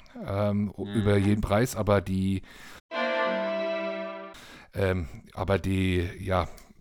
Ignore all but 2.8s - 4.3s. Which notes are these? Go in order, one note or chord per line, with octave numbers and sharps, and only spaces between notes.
A#3 D4 E4 C5
G3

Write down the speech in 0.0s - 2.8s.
ähm, mhm. über jeden Preis, aber die,